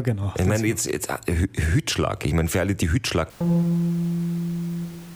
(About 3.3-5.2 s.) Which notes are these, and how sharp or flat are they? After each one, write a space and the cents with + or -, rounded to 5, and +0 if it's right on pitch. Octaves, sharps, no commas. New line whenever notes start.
F3 -40